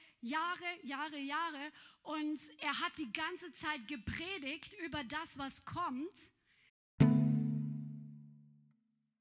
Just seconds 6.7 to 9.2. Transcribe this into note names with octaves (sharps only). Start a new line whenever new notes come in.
D3 A3 B3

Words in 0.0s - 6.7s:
Jahre, Jahre, Jahre, und er hat die ganze Zeit gepredigt über das, was kommt,